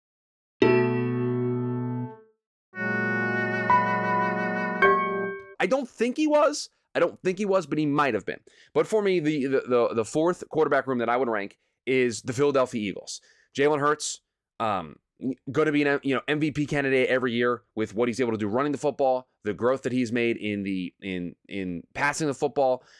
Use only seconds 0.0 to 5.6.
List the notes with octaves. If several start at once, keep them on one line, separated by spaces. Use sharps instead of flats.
B2 A3 F#4
A#2 F#3 G#3 F#4
B5
G4 D5 F5 G6 C#7